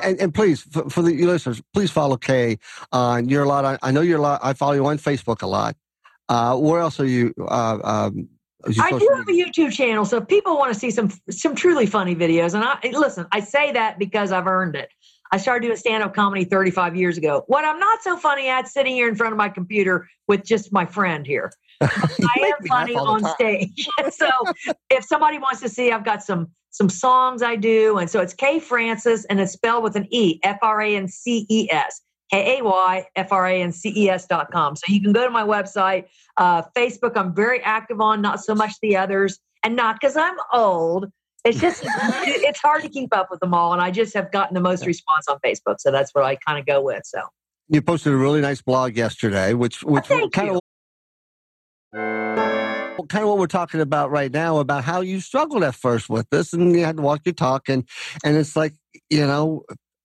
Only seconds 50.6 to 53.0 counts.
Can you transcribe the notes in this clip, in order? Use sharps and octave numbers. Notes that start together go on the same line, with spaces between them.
A2 A4 C5 F#5
G#3 C4 A4 C#5 D5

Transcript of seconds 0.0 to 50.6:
Uh, and, and please, for, for the listeners, please follow Kay. On you're a lot. I, I know you're a lot. I follow you on Facebook a lot. Uh, where else are you? Uh, um, I do have a? YouTube channel, so if people want to see some some truly funny videos. And I listen, I say that because I've earned it. I started doing stand up comedy 35 years ago. What I'm not so funny at, sitting here in front of my computer with just my friend here. I am funny on stage. so if somebody wants to see, I've got some some songs I do, and so it's Kay Frances, and it's spelled with an E, F R A N C E S. K A Y F R A N C E S dot com. So you can go to my website. Uh, Facebook, I'm very active on, not so much the others. And not because I'm old. It's just, it's hard to keep up with them all. And I just have gotten the most response on Facebook. So that's what I kind of go with. So You posted a really nice blog yesterday, which which thank kind you.